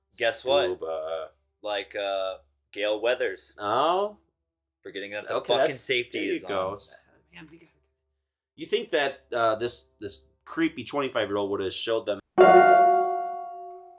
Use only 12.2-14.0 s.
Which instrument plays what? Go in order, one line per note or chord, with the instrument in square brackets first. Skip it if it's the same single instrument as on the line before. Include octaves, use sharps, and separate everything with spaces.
[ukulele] F#4 F5